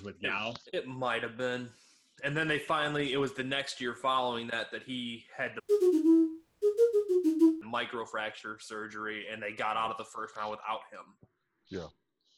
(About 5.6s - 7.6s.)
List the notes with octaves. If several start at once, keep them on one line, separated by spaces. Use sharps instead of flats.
G#4
F#4
D#4
E4
G#4
A#4
G#4
F#4
D#4
E4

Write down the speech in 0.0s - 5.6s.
with Yao. It might have been. And then they finally, it was the next year following that that he had the